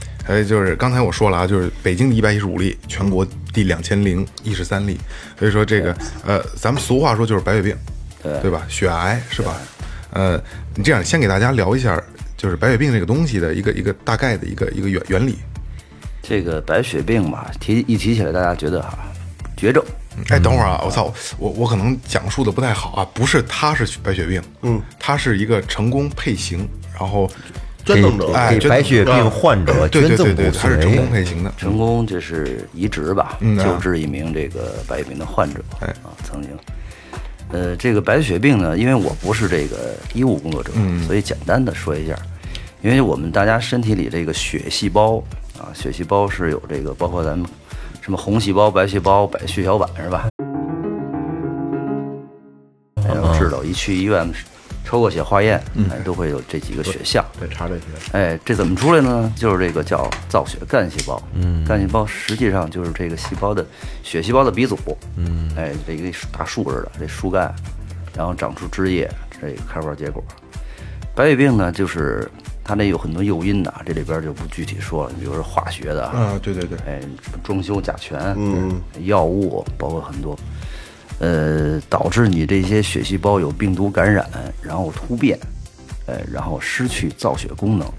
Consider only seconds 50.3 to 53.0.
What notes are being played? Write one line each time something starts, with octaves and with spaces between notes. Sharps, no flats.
C#3
D#2
E3
G#3
C#3
D#2
E3
C#3
E3
C#3
G#3